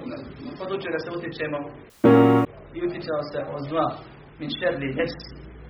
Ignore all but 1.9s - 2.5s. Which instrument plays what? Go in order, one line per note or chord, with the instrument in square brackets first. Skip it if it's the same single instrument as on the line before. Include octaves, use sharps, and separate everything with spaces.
[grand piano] A#2 F#3 A#3 C#4